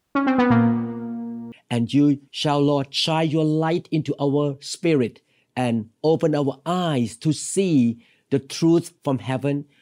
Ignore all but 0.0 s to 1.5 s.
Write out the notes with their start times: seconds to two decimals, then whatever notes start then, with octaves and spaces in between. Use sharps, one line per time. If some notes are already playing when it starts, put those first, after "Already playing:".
0.15 C#4
0.27 C4
0.38 B3
0.50 A#2 A#3